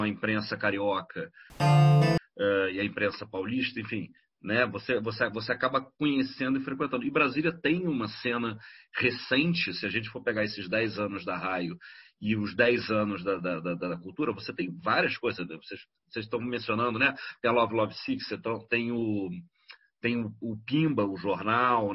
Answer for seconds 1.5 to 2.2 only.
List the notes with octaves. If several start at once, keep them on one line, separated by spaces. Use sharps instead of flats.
D3 F3
E3 A3